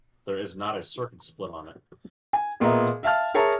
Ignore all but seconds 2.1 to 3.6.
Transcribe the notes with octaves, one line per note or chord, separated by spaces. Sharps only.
G#5
E1 A#2 B3 D#5 E5 A#5
E5 F5 A5 F6
G#4 A#4 C#5 E5 A5 A#5